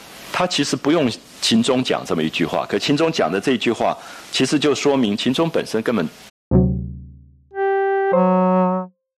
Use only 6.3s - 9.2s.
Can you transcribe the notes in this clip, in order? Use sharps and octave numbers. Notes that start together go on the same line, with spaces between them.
D2 C3 F#3
G4
F#3 C5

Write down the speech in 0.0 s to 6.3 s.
他其实不用秦钟讲这么一句话，可秦钟讲的这一句话，其实就说明秦钟本身根本